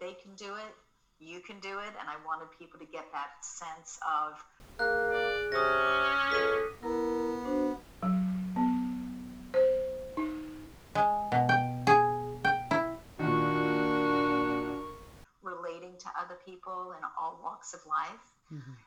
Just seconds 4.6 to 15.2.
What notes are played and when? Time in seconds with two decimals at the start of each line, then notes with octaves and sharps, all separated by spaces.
4.79 A#3 G#4 F#6
5.11 D5
5.52 C3 C#4 D#6 A#6
5.87 D6
6.32 C#2 A4 B6 D#7
6.83 B3 E4 A#4 A#5
7.45 D4 F#4 C5
8.03 F#3
8.56 B3
9.54 C5
10.17 D#4
10.95 G#3
11.32 B2
11.49 G5
11.87 G#4
12.45 G5
12.71 E4
13.19 A#2 D#3 D4 F#4 A#4 C#6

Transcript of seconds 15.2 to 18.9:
relating to other people in all walks of life. Mm-hmm.